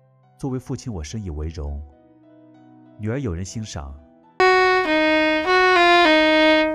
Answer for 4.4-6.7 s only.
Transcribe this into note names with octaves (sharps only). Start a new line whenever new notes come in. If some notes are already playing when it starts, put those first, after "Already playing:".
Already playing: F#4
D#4
F#4
F4
D#4